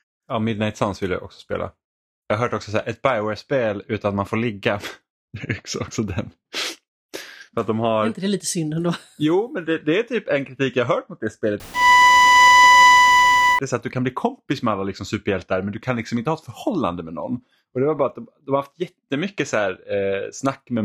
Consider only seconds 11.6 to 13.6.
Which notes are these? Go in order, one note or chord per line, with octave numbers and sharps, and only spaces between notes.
B5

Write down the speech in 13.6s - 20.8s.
Det är så att du kan bli kompis med alla liksom superhjältar men du kan liksom inte ha ett förhållande med någon. Och det var bara att de, de har haft jättemycket så här, eh, snack med